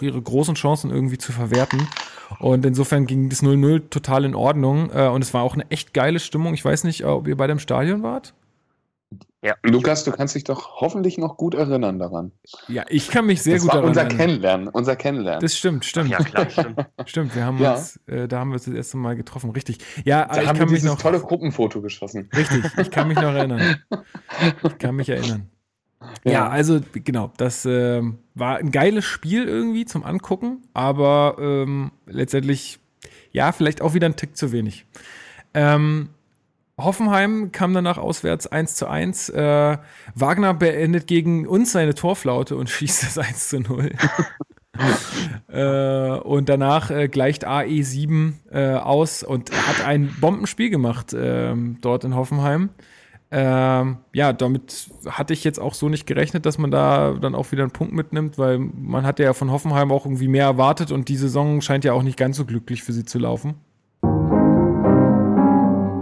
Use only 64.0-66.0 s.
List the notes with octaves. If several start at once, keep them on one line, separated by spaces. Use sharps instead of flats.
D#2
D#3 G#3 C4 D#4
C#2
C3 G3 C4 D#4
G#2
G3 C#4
G2